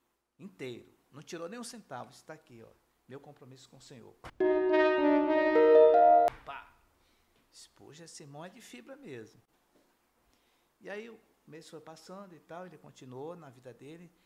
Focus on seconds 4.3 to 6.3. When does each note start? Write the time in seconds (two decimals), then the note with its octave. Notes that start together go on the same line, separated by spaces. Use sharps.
4.40 D#4 F#4
4.70 D#4
4.98 D4
5.27 D#4
5.55 A#4
5.75 D#5
5.94 F5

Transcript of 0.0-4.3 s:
Inteiro. Não tirou nem um centavo. Está aqui, ó. Meu compromisso com o Senhor.